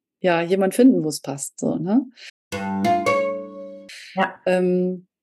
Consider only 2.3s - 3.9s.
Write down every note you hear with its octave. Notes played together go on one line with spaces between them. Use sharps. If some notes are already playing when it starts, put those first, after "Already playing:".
G2
F4
C#5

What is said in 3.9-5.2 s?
Ja. Ähm,